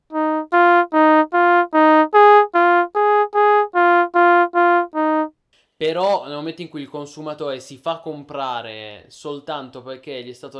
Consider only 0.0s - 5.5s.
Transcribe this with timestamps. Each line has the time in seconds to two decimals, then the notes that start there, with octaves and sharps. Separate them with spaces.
0.13 D#4
0.53 F4
0.93 D#4
1.33 F4
1.74 D#4
2.14 G#4
2.54 F4
2.95 G#4
3.34 G#4
3.75 F4
4.15 F4
4.55 F4
4.95 D#4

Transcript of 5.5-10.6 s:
Però nel momento in cui il consumatore si fa comprare soltanto perché gli è stato